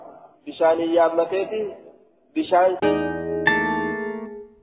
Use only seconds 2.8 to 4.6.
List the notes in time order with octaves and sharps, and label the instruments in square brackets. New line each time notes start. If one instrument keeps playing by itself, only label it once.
[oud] E2 D#4 D5 [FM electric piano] G#4
[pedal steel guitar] A3 A#3 A5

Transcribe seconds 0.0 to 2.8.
بشان يامتيتي بشان